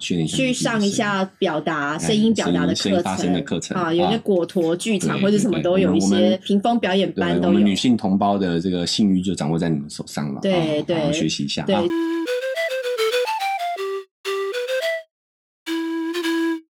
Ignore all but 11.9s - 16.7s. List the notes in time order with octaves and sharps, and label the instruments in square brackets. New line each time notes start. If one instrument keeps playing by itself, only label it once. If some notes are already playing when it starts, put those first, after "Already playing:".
Already playing: [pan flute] E4
B4
C5
E5
C5
B4
A4
B4
A5
G5
F5
G4
G4
B4
C5
E5
E4
F4
E4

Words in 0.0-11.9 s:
训练一下去上一下表达哎声音表达的课声音发声的程课程啊，有些啊果陀剧场或者什么都有一些屏风表演，班都有我们女。性同胞的这个性欲就掌握在你们手上了，对对学习一下啊对，。